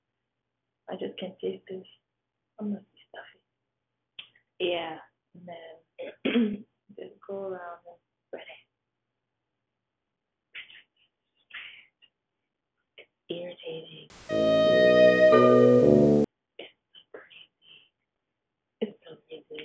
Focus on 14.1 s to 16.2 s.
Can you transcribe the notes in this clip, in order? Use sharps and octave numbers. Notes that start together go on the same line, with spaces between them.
A1 D#5
B1
B2 A4 C#5
D2